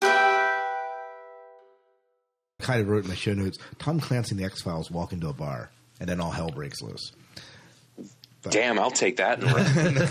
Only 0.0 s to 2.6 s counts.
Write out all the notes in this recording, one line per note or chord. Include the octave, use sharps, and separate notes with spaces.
G4 B4 E5 G5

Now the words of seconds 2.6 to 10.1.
kind of wrote in my show notes: Tom Clancy and the X Files walk into a bar, and then all hell breaks loose. Damn, I'll take that.